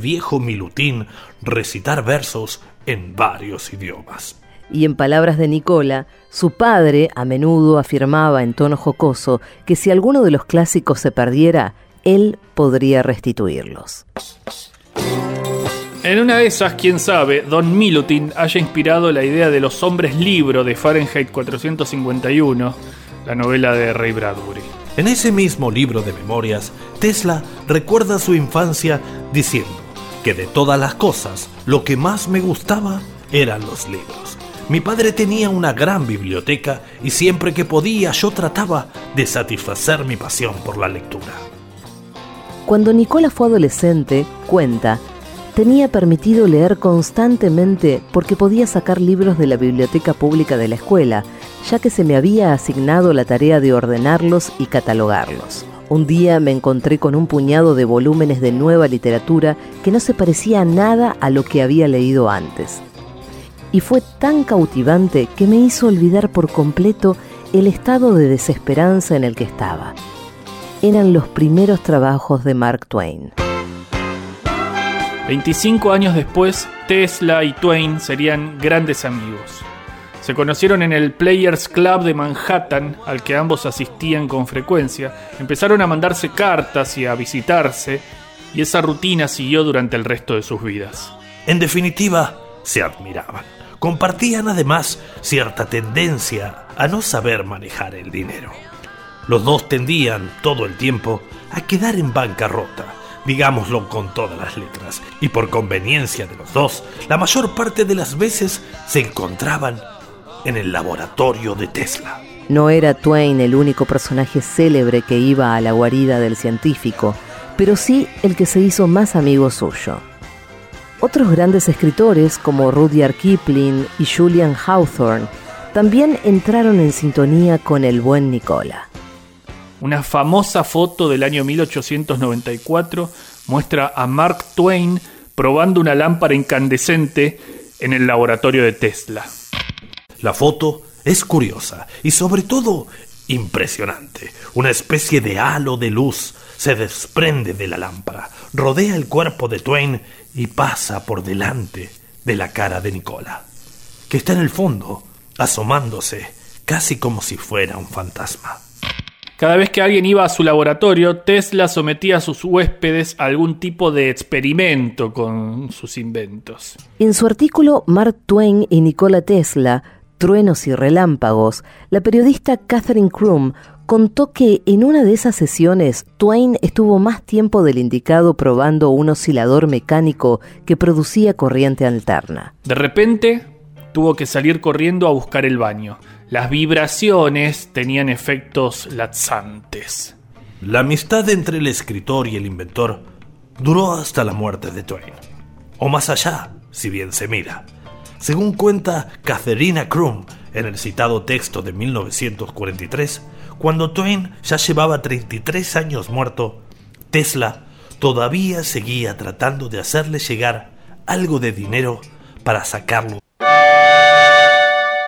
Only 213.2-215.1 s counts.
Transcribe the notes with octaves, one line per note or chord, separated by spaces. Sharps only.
D5 F#5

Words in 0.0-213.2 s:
viejo Milutin recitar versos en varios idiomas y en palabras de Nicola, su padre a menudo afirmaba en tono jocoso que si alguno de los clásicos se perdiera, él podría restituirlos. En una de esas, quién sabe, Don Milutin haya inspirado la idea de los hombres libro de Fahrenheit 451, la novela de Ray Bradbury. En ese mismo libro de memorias, Tesla recuerda su infancia diciendo que de todas las cosas, lo que más me gustaba eran los libros. Mi padre tenía una gran biblioteca y siempre que podía yo trataba de satisfacer mi pasión por la lectura. Cuando Nicola fue adolescente, cuenta, tenía permitido leer constantemente porque podía sacar libros de la biblioteca pública de la escuela, ya que se me había asignado la tarea de ordenarlos y catalogarlos. Un día me encontré con un puñado de volúmenes de nueva literatura que no se parecía nada a lo que había leído antes y fue tan cautivante que me hizo olvidar por completo el estado de desesperanza en el que estaba. Eran los primeros trabajos de Mark Twain. 25 años después, Tesla y Twain serían grandes amigos. Se conocieron en el Players Club de Manhattan, al que ambos asistían con frecuencia, empezaron a mandarse cartas y a visitarse, y esa rutina siguió durante el resto de sus vidas. En definitiva, se admiraban. Compartían además cierta tendencia a no saber manejar el dinero. Los dos tendían todo el tiempo a quedar en bancarrota, digámoslo con todas las letras, y por conveniencia de los dos, la mayor parte de las veces se encontraban en el laboratorio de Tesla. No era Twain el único personaje célebre que iba a la guarida del científico, pero sí el que se hizo más amigo suyo. Otros grandes escritores como Rudyard Kipling y Julian Hawthorne también entraron en sintonía con el buen Nicola. Una famosa foto del año 1894 muestra a Mark Twain probando una lámpara incandescente en el laboratorio de Tesla. La foto es curiosa y sobre todo impresionante. Una especie de halo de luz se desprende de la lámpara, rodea el cuerpo de Twain y pasa por delante de la cara de Nicola, que está en el fondo, asomándose, casi como si fuera un fantasma. Cada vez que alguien iba a su laboratorio, Tesla sometía a sus huéspedes a algún tipo de experimento con sus inventos. En su artículo Mark Twain y Nikola Tesla, Truenos y Relámpagos, la periodista Catherine Krum contó que en una de esas sesiones Twain estuvo más tiempo del indicado probando un oscilador mecánico que producía corriente alterna. De repente tuvo que salir corriendo a buscar el baño. Las vibraciones tenían efectos laxantes. La amistad entre el escritor y el inventor duró hasta la muerte de Twain. O más allá, si bien se mira. Según cuenta Catherine Krum, En el citado texto de 1943, cuando Twain ya llevaba 33 años muerto, Tesla todavía seguía tratando de hacerle llegar algo de dinero para sacarlo